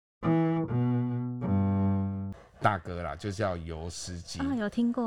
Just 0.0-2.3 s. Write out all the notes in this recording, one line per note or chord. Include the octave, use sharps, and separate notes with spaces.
E3
B2
G2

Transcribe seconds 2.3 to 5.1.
大哥啦，就叫尤司机。啊，有听过？